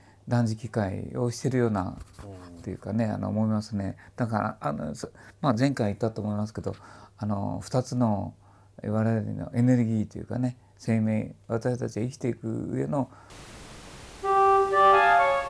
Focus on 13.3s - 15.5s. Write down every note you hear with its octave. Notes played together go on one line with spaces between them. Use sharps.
G4
G4 D5
F5 G#5 A5 D#6
C#5 C#6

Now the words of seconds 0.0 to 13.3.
断食会をしてるような、っていうかねあの思いますね。だからあの、そまあ、前回言ったと思いますけど あの2つの 我々のエネルギーというかね生命私たちが生きていく上の